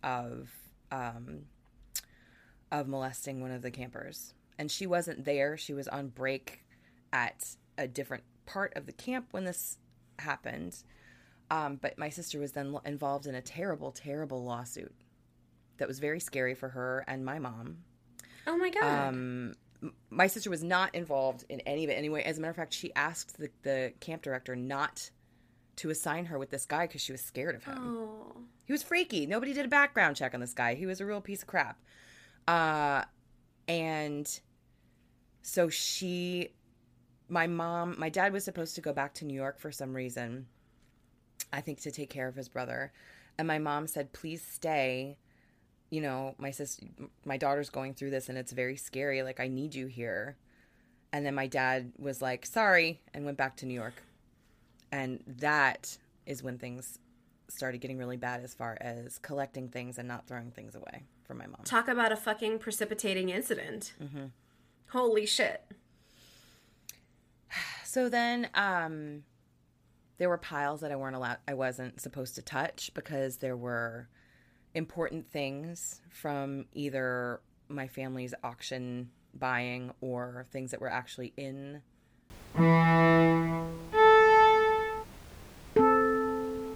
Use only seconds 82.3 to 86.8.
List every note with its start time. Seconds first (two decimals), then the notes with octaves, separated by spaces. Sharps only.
82.56 E3
83.96 A4
85.76 C4 A4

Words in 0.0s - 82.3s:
of um, of molesting one of the campers. And she wasn't there. She was on break at a different part of the camp when this happened. Um, but my sister was then involved in a terrible terrible lawsuit that was very scary for her and my mom. Oh my god. um, my sister was not involved in any of it anyway. As a matter of fact, she asked the, the camp director not to assign her with this guy because she was scared of him. Oh. He was freaky. Nobody did a background check on this guy. He was a real piece of crap. Uh, and so she, my mom, my dad was supposed to go back to New York for some reason, I think to take care of his brother. And my mom said, please stay. You know, my sister, my daughter's going through this and it's very scary. Like, I need you here. And then my dad was like, sorry, and went back to New York. And that is when things started getting really bad as far as collecting things and not throwing things away from my mom. Talk about a fucking precipitating incident. Mm-hmm. Holy shit. So then um there were piles that I weren't allowed I wasn't supposed to touch because there were important things from either my family's auction buying or things that were actually in